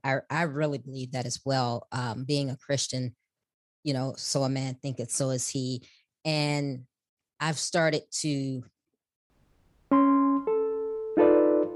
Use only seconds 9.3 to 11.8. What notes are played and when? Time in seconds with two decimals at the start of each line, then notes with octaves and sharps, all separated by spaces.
9.92 C#4 C6
10.47 A4
11.17 D#4 F4 A4 B4 D5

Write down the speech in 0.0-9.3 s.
I, I, I really believe that as well. Um, being a Christian, you know, so a man thinketh, so is he. And I've started to